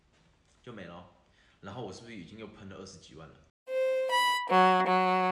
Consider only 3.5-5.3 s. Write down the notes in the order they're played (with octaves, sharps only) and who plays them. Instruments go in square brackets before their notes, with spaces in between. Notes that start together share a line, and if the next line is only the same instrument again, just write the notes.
[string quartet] C5
B5
F#3
F#3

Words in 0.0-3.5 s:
就没了。然后我是不是已经又喷了二十几万了？